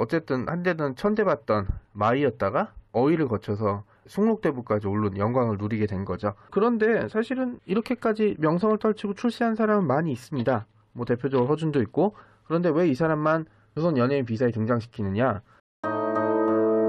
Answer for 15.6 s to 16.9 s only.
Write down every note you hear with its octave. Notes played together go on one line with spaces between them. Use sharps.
A2 D#4 D#5
A2 D#4 D#5
A2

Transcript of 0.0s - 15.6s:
어쨌든 한때는 천대받던 마이였다가 어의를 거쳐서 숙록대부까지 오른 영광을 누리게 된 거죠. 그런데 사실은 이렇게까지 명성을 떨치고 출세한 사람은 많이 있습니다. 뭐 대표적으로 허준도 있고 그런데 왜 이 사람만 조선 연예인 비사에 등장시키느냐?